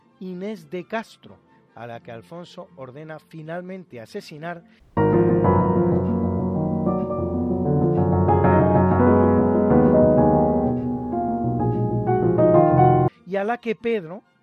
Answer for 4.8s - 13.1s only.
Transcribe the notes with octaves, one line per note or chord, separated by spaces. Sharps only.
G#1 A#4 A#5
F3
F3
F#2 B4 B5
F#2
F3
F#2
A#3
F#2
F#2
D#3
A#3
F#3 D5 D6
F#3
D5 D6
F2
B3
F#3
D3
F3
F#2
F#2
F#2 G#4 G#5
F#2
D#4 D#5
F#2
F#2
F#2
B3 B4
G#3
G#3
F#2
G#3
D#2 B3 B4
F#3
D#4 D#5
D#2
D#2 G#4 G#5
D#3
B3
B2
B2
B2
A#3 F4 F5
A#3
B1
A#1 G#4 G#5
G#3
G#3
G#3 F#4 F#5
F3
F3 D#4 D#5
D#3 F4 F5
F1
F#4 F#5